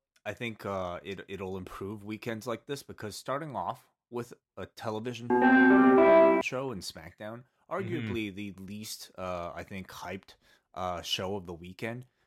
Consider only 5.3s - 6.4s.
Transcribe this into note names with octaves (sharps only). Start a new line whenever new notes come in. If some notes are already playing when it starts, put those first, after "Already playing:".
Already playing: B2
C4
G3
E4